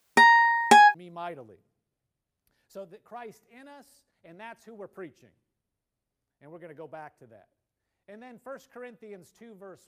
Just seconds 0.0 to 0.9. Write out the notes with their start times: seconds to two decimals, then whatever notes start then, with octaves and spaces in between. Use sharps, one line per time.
0.17 A#5
0.71 G#5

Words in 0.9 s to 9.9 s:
me mightily. So that Christ in us, and that's who we're preaching. And we're going to go back to that. And then 1 Corinthians 2, verse